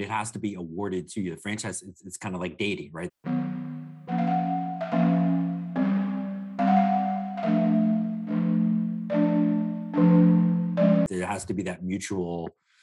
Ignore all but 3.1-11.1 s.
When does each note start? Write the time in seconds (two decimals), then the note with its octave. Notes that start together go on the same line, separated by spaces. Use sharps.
3.24 D#3 F#3 B3
4.08 F3 A#3 C#4 F#5
4.18 F5
4.27 F#5
4.81 E5
4.92 F3 A#3 C#4 F5
5.76 G3 C4
6.59 G3 C4 F5
6.68 F#5
6.77 F5
7.37 F5
7.43 F3 A3 D4 E5
8.27 F3 A3 D4
9.10 F3 A3 D4 D5
9.94 F3 A3 D4
10.77 F3 G#3 C#4 D5